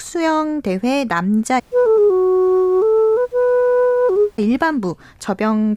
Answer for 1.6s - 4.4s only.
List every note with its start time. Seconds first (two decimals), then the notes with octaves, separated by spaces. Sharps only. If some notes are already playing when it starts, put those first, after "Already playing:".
1.73 B4
1.86 A4
1.98 G#4
2.10 F#4
2.82 A4
3.17 B4
3.32 B4
4.09 F#4
4.16 G#4